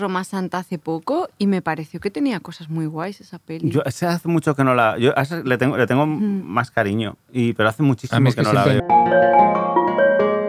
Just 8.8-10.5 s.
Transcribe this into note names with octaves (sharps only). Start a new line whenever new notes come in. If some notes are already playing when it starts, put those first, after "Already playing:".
Already playing: F3
A#3 G#5
F3
C#5
F3
G#5
G#3
A#3 C#6
F4
G#3
C#5
G#3 G#4